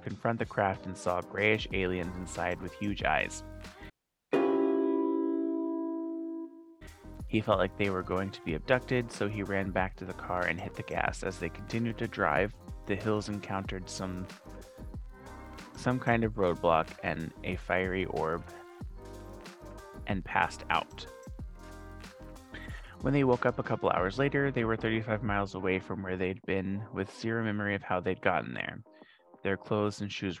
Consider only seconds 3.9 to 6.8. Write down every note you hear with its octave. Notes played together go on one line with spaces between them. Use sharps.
C#4 E4 F4 G4 B4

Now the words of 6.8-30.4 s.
He felt like they were going to be abducted, so he ran back to the car and hit the gas. As they continued to drive, the hills encountered some some kind of roadblock and a fiery orb and passed out. When they woke up a couple hours later, they were 35 miles away from where they'd been, with zero memory of how they'd gotten there. Their clothes and shoes